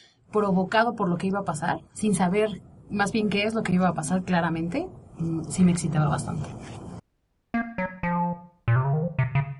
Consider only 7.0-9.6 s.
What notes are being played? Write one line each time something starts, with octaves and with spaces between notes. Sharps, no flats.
A#3
F#3
F3
A#2
C3
C#3
D#3
F3
C3
C#3